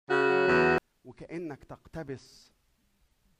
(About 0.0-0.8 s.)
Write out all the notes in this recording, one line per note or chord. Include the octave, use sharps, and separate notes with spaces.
C#3 F#4
F#3
E2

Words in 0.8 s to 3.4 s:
وكأنك تقتبس